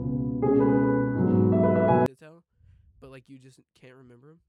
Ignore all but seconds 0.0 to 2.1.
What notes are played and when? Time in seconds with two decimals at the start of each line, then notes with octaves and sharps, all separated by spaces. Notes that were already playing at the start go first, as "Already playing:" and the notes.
Already playing: C#2 B2 B3
0.42 B2 G#3 C#4 G#4
0.60 B4
1.15 G#2 F#3 B3
1.52 E5
1.63 B4
1.76 E5
1.88 B2 F#3 B3 G#5